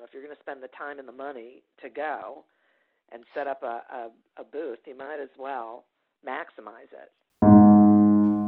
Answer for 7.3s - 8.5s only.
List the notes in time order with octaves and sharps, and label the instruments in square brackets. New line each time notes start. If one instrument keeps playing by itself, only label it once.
[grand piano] G#2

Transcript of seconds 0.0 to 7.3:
If you're going to spend the time and the money to go and set up a, a, a booth, you might as well maximize it.